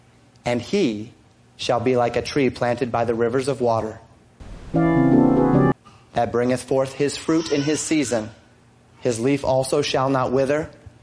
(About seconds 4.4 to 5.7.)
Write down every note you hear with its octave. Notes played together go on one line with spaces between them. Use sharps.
E3 C#4 E4 D5 F5
C#3 C4
A#3 C4 D4 F#4 A4
F#4 G#4 B4
C#3 F3 G#3 C#4 G4 D5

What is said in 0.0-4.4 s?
And he shall be like a tree planted by the rivers of water,